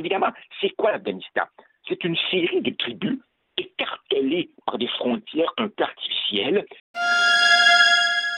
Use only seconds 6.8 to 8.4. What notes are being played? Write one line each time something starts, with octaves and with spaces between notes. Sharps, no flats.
F5 G#6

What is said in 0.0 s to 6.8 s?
évidemment, c'est quoi l'Afghanistan? C'est une série de tribus écartelés par des frontières un peu artificielles,